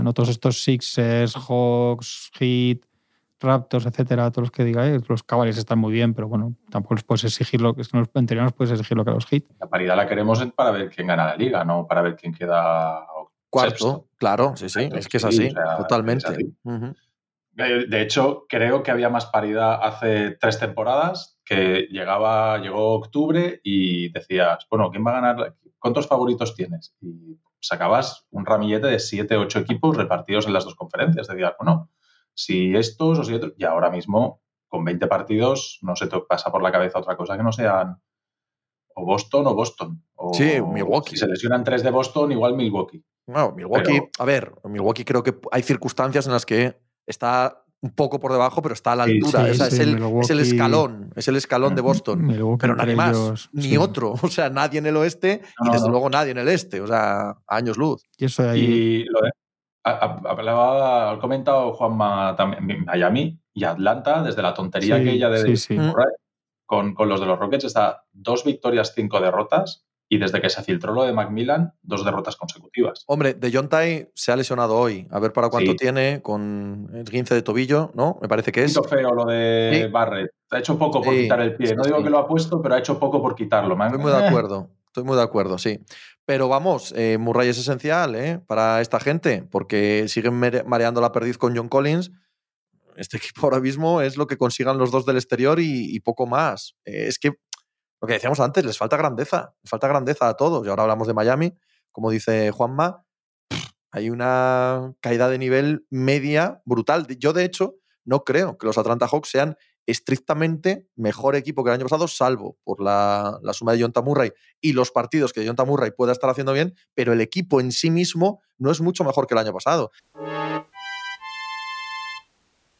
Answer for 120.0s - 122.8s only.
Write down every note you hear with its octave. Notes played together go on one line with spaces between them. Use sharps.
D#3 D4 D#4 G#4 A4 C#5
G5 B5
A5 C6